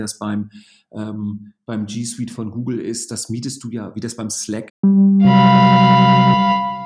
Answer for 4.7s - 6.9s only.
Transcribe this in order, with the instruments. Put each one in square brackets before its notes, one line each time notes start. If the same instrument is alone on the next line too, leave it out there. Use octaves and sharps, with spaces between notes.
[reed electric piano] G3
[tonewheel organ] C3 F#3 [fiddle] F5 B5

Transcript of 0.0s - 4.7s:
das beim, ähm, beim G Suite von Google ist, das mietest du ja, wie das beim Slack